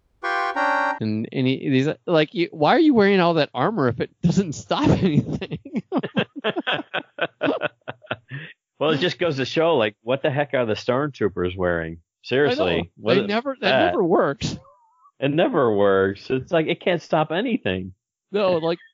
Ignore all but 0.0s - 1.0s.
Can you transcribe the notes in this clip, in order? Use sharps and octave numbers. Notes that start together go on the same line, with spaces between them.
F4 G4 B4 G5 C6 C#6
C#4 D4 G5 A#5